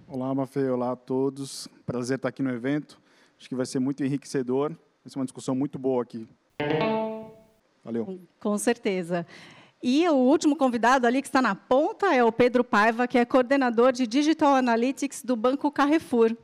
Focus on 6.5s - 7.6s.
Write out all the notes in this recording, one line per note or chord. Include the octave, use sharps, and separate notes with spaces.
D3
D#3
A3